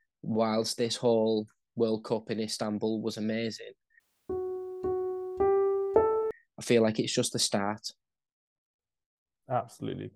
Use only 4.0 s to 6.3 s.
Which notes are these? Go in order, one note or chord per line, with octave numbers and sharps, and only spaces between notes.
F#4
F#4
G4
A4